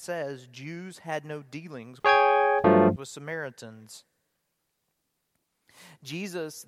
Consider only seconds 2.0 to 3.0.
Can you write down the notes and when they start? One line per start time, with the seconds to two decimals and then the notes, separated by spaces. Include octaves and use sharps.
2.05 G#4 C#5 G5 G#5 G#6
2.64 G2 F3 F#3 A3